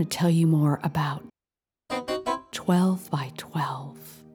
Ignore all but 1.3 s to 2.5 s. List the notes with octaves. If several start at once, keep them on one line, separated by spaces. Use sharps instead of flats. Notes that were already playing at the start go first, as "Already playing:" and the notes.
B3 C4 D#4
C4 D#4 F#4
B3 C4 E4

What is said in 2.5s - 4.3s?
12 by 12